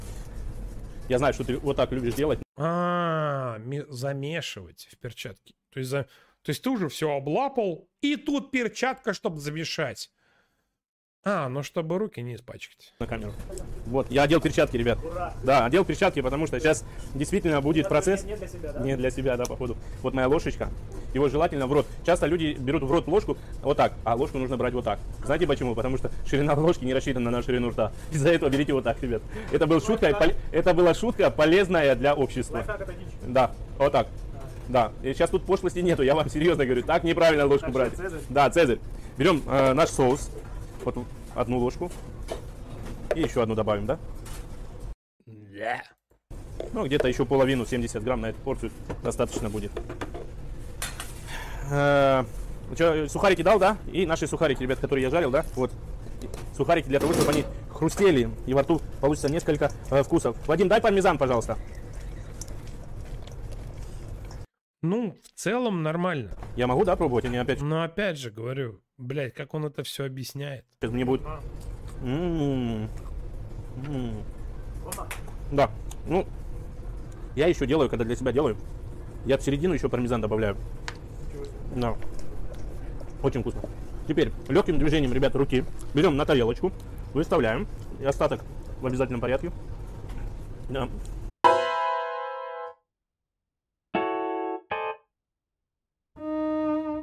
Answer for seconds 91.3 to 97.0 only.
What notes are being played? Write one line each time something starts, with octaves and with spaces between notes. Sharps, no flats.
B4 C5 E5 G#5 A#5 B5
E4 F#4 A4 C#5
A4 C5 D5 D#5 G#5
D#4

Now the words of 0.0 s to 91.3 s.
Я знаю, что ты вот так любишь делать. А, замешивать в перчатке. То есть, за... То есть ты уже все облапал, и тут перчатка, чтобы замешать. А, ну чтобы руки не испачкать. На камеру. Вот, я одел перчатки, ребят. Ура! Да, одел перчатки, потому что сейчас действительно будет Это процесс. Не для себя, да? Не для себя, да, походу. Вот моя ложечка. Его желательно в рот. Часто люди берут в рот ложку вот так, а ложку нужно брать вот так. Знаете почему? Потому что ширина ложки не рассчитана на ширину рта. Из-за этого берите вот так, ребят. Это был шутка, пол... это была шутка полезная для общества. Да, вот так. Да, и сейчас тут пошлости нету, я вам серьезно говорю. Так неправильно ложку брать. Цезарь? Да, Цезарь. Берем э, наш соус. Вот одну ложку. И еще одну добавим, да? Да. Ну, где-то еще половину, 70 грамм на эту порцию достаточно будет. Э, сухарики дал, да? И наши сухарики, ребят, которые я жарил, да? Вот. Сухарики для того, чтобы они хрустели, и во рту получится несколько э, вкусов. Вадим, дай пармезан, пожалуйста. Ну, в целом нормально. Я могу, да, пробовать, не опять? Но опять же говорю, блядь, как он это все объясняет. Сейчас мне будет... М-м-м. М-м. Да, ну, я еще делаю, когда для себя делаю. Я в середину еще пармезан добавляю. Да. Очень вкусно. Теперь легким движением, ребята, руки берем на тарелочку, выставляем. И остаток в обязательном порядке. Да.